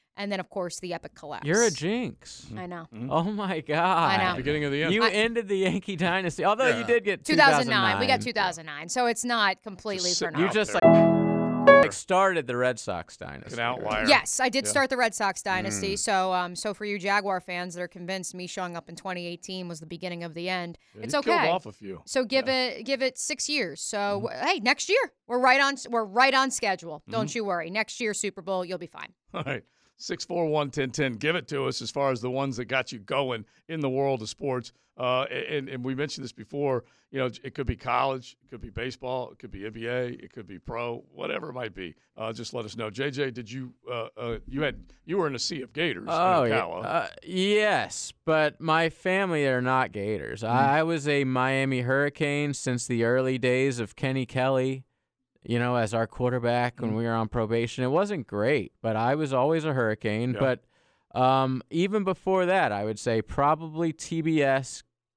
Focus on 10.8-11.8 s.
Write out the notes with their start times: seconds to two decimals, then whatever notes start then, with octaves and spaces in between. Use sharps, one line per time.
10.82 E1 E2 E3 G#3 E5
11.67 C#5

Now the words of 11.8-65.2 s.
like started the Red Sox dynasty. an outlier. Yes, I did Yeah. start the Red Sox mm. dynasty. So, um, so for you Jaguar fans that are convinced me showing up in 2018 was the beginning of the end, Yeah, it's you okay. Killed off a few. So give it give it six years. So mm-hmm. w- hey, next year we're right on we're right on schedule. Don't you worry. Next year Super Bowl, you'll be fine. All right. 641 1010. Give it to us as far as the ones that got you going in the world of sports. Uh, and, and we mentioned this before. You know, it could be college, it could be baseball, it could be NBA, it could be pro, whatever it might be. Uh, just let us know. JJ, did you uh, uh, you had you were in a sea of Gators Oh in yeah. Uh, yes, but my family are not Gators. I, I was a Miami Hurricane since the early days of Kenny Kelly. You know, as our quarterback when Hmm. we were on probation, it wasn't great, but I was always a Hurricane. Yeah. But um, even before that, I would say probably TBS